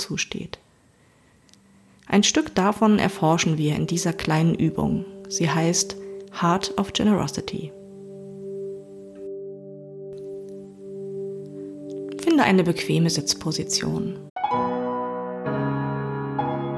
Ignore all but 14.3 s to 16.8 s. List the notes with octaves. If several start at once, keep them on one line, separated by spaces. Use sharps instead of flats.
F#5
G#5
B1 B2 B3 B5
D#2 C#3 G#3
C#2 B2 G#3 G#5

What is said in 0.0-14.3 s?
zusteht. Ein Stück davon erforschen wir in dieser kleinen Übung. Sie heißt Heart of Generosity. Finde eine bequeme Sitzposition.